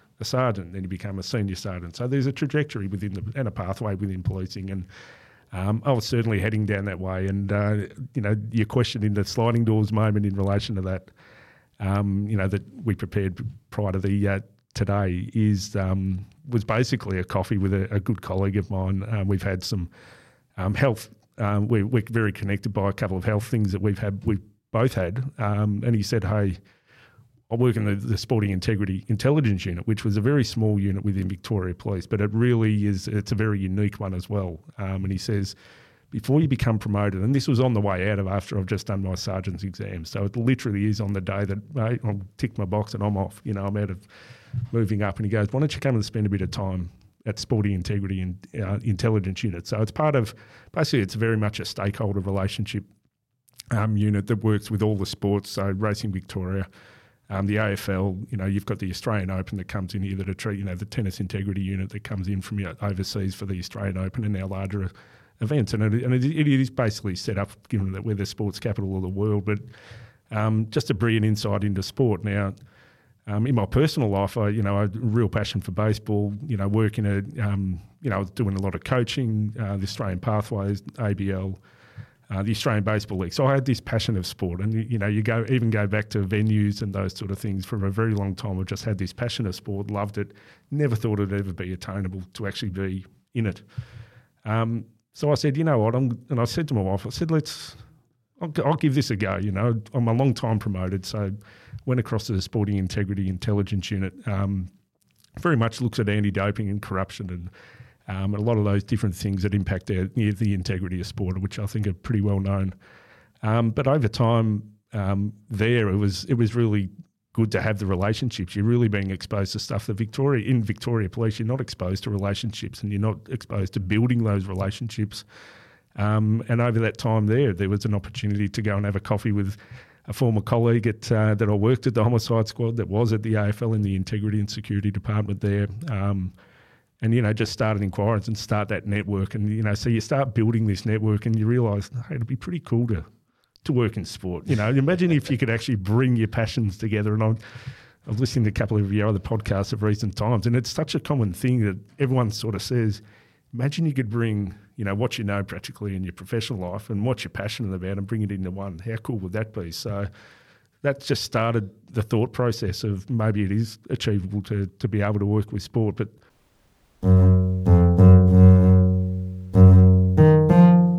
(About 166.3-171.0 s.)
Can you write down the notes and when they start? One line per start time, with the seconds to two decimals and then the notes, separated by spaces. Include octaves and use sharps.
167.04 F#2
167.66 F2
167.98 F#2
168.30 F#2
169.55 F#2
170.18 D#3
170.50 F3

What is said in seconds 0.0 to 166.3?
a sergeant, then you become a senior sergeant. So there's a trajectory within the, and a pathway within policing. And um, I was certainly heading down that way. And, uh, you know, your question in the sliding doors moment in relation to that– um, you know, that we prepared prior to the uh, today is, um, was basically a coffee with a, a good colleague of mine. Um, we've had some um, health. Um, we're, we're very connected by a couple of health things that we've had. We've both had, um, and he said, "Hey, I work in the, the Sporting Integrity Intelligence Unit, which was a very small unit within Victoria Police, but it really is. It's a very unique one as well." Um, and he says before you become promoted, and this was on the way out of after I've just done my sergeant's exam. So it literally is on the day that I'll tick my box and I'm off. You know, I'm out of moving up. And he goes, why don't you come and spend a bit of time at Sporting Integrity and uh, Intelligence Unit? So it's part of, basically, it's very much a stakeholder relationship um, unit that works with all the sports. So Racing Victoria, um, the AFL, you know, you've got the Australian Open that comes in here that are treat, you know, the tennis integrity unit that comes in from overseas for the Australian Open and our larger events. And it, and it, it is basically set up, given that we're the sports capital of the world, but um, just a brilliant insight into sport. Now, um, in my personal life, I, you know, I had a real passion for baseball. You know, working at, um, you know, doing a lot of coaching, uh, the Australian Pathways, ABL, uh, the Australian Baseball League. So I had this passion of sport, and you know, you go even go back to venues and those sort of things for a very long time. I just had this passion of sport, loved it, never thought it'd ever be attainable to actually be in it. Um, so I said, you know what? I'm, and I said to my wife, I said, let's, I'll, I'll, give this a go. You know, I'm a long time promoted, so went across to the Sporting Integrity Intelligence Unit. Um, very much looks at anti-doping and corruption and um, a lot of those different things that impact the, the integrity of sport, which I think are pretty well known. Um, but over time, um, there it was it was really good to have the relationships. You're really being exposed to stuff that Victoria in Victoria Police, you're not exposed to relationships, and you're not exposed to building those relationships. Um, and over that time there, there was an opportunity to go and have a coffee with a former colleague at, uh, that I worked at the homicide squad that was at the AFL in the integrity and security department there. Um, and, you know, just started inquiries and start that network. And, you know, so you start building this network and you realise, hey, it'd be pretty cool to to work in sport. You know, imagine if you could actually bring your passions together. And I'm, I've listened to a couple of your other podcasts of recent times, and it's such a common thing that everyone sort of says. Imagine you could bring, you know, what you know practically in your professional life and what you're passionate about and bring it into one. How cool would that be? So that just started the thought process of maybe it is achievable to to be able to work with sport, but